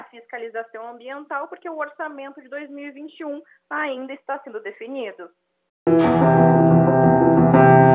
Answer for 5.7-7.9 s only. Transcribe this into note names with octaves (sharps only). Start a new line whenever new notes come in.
E3
E2
C3
E2
E3
E2
C3
E2
E3
E2
C3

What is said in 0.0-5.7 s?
fiscalização ambiental, porque o orçamento de 2021 ainda está sendo definido